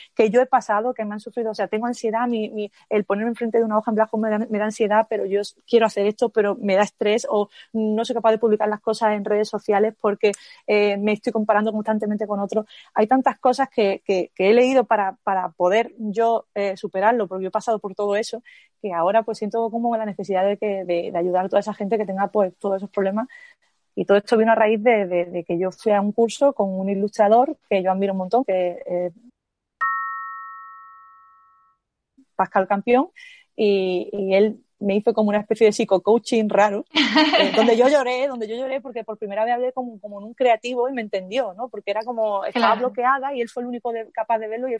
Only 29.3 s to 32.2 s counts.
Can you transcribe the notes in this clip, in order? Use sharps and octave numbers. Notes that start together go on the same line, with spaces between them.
C#6 E6 A#6